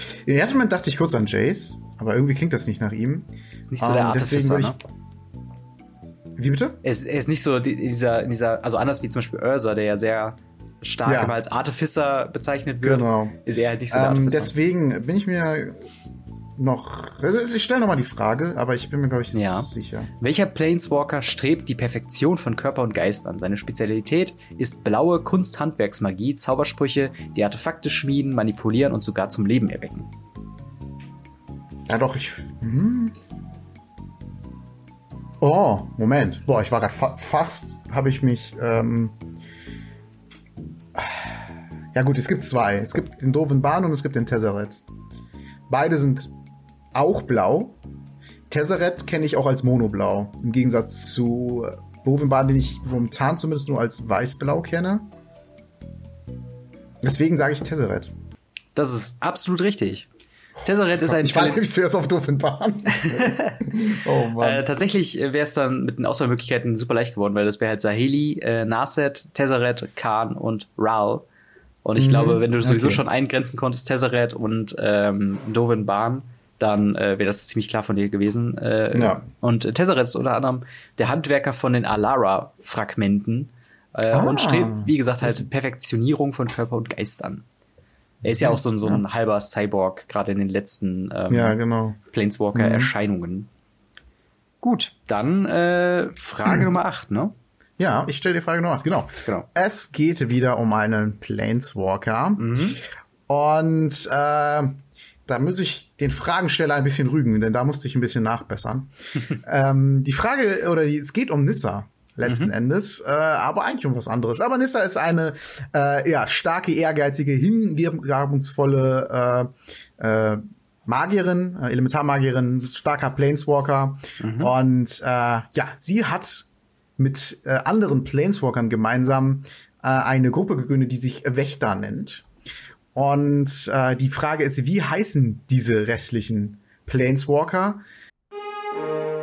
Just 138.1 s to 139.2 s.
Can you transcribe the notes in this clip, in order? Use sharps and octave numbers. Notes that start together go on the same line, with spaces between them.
G#4
D#3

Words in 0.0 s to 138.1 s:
Im ersten Moment dachte ich kurz an Jace, aber irgendwie klingt das nicht nach ihm. Ist nicht so Ähm, der deswegen Artificer, würde ne? ich. Wie bitte? Er ist, er ist nicht so die- dieser, dieser, also anders wie zum Beispiel Ursa, der ja sehr stark Ja. immer als Artificer bezeichnet wird, Genau. ist er halt nicht so der Ähm, Artificer. deswegen bin ich mir noch. Also ich stelle nochmal die Frage, aber ich bin mir, glaube ich, Ja. sicher. Welcher Planeswalker strebt die Perfektion von Körper und Geist an? Seine Spezialität ist blaue Kunsthandwerksmagie, Zaubersprüche, die Artefakte schmieden, manipulieren und sogar zum Leben erwecken. Ja, doch, ich. Hm. Oh, Moment. Boah, ich war gerade fa fast, habe ich mich. Ähm ja, gut, es gibt zwei. Es gibt den doofen Bahn und es gibt den Tesseret. Beide sind auch blau. Tesseret kenne ich auch als Monoblau. Im Gegensatz zu doofen Bahn, den ich momentan zumindest nur als weiß-blau kenne. Deswegen sage ich Tesseret. Das ist absolut richtig. Tesseret ist ein Ich war nämlich zuerst auf doofen Bahn. oh Mann. Äh, tatsächlich wäre es dann mit den Auswahlmöglichkeiten super leicht geworden, weil das wäre halt Saheli, äh, Narset, Tesseret, Khan und Ral. Und ich Mhm, glaube, wenn du sowieso okay. schon eingrenzen konntest, Tesseret und ähm, Dovin Bahn, dann äh, wäre das ziemlich klar von dir gewesen. Äh, Ja. Und Tesseret ist unter anderem der Handwerker von den Alara-Fragmenten äh, Ah. und strebt, wie gesagt, halt Perfektionierung von Körper und Geist an. Er ist ja auch so, ein- so ein halber Cyborg, gerade in den letzten ähm, ja, genau. Planeswalker-Erscheinungen. Gut, dann äh, Frage Nummer 8, ne? Ja, ich stelle die Frage noch. Genau. Genau. Es geht wieder um einen Planeswalker. Und äh, da muss ich den Fragensteller ein bisschen rügen, denn da musste ich ein bisschen nachbessern. ähm, die Frage, oder die, es geht um Nissa letzten Endes, äh, aber eigentlich um was anderes. Aber Nissa ist eine äh, ja, starke, ehrgeizige, hingebungsvolle äh, äh, Magierin, äh, Elementarmagierin, starker Planeswalker. Und äh, ja, sie hat mit äh, anderen Planeswalkern gemeinsam äh, eine Gruppe gegründet, die sich Wächter nennt. Und äh, die Frage ist, wie heißen diese restlichen Planeswalker,